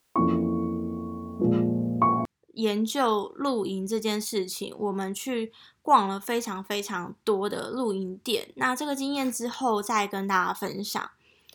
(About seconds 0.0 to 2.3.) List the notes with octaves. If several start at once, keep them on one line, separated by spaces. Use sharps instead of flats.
F2 E3 A#3 C#4 E4 C#6
A#2 F3 G#3
C#6